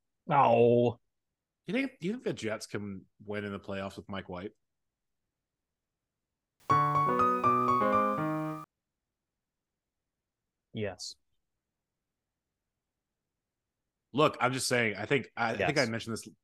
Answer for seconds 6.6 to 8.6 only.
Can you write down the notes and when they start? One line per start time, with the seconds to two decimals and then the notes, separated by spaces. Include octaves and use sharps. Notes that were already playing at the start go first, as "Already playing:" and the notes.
6.70 D3 C#6
6.95 C#6
7.06 F#3 B3
7.19 D#6
7.44 B2 D6
7.68 C#6
7.81 G#3 C4
7.93 D6
8.18 D#3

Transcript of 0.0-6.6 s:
No. Do you think do you think the Jets can win in the playoffs with Mike White?